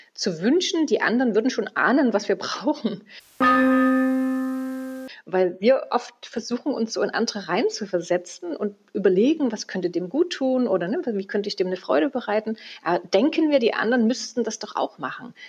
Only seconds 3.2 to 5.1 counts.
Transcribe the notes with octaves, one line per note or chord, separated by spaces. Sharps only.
C4 D#6 A6